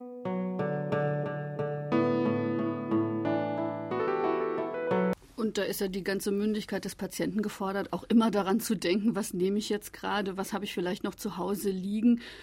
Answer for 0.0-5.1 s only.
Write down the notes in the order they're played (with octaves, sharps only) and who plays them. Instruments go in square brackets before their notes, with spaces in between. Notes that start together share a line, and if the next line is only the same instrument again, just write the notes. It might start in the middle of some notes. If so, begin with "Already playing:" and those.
Already playing: [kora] B3
F#3
D3
D3
D3
D3
[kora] A2 [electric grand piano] B3
[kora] A2
A2
A2
[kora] E3 [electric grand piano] D4
[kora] E4
[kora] B3 [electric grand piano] F#4
[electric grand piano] A4
G4
[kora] E4 [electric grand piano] F#4
[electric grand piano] A4
[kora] E4 [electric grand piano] A4
[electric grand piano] B4
B4
[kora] F#3 [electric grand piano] A4